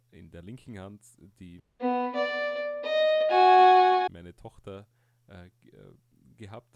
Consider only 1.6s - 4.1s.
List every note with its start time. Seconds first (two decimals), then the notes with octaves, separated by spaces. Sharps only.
1.80 B3
2.15 D5
2.84 D#5
3.29 F#4 G#5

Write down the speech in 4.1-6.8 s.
meine Tochter äh, äh, gehabt